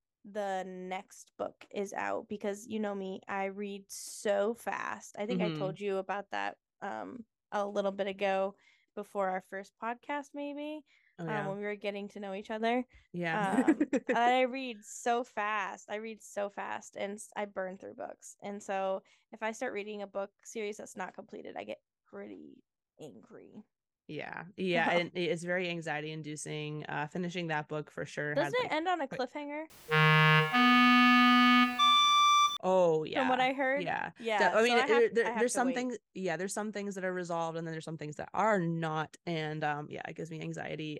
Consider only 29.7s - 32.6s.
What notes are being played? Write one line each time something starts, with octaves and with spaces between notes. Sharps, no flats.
D#3
B3
D6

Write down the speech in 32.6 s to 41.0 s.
Oh, yeah. From what I heard. Yeah. Yeah. I mean, so I have- there- there- I there's some wait. things, yeah, there's some things that are resolved, and then there's some things that are not, and um, yeah, it gives me anxiety.